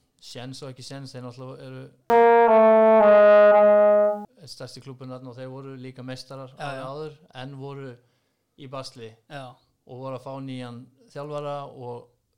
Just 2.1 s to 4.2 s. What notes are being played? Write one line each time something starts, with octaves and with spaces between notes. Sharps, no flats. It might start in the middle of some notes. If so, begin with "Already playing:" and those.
Already playing: A#3
A3
G#3
G#3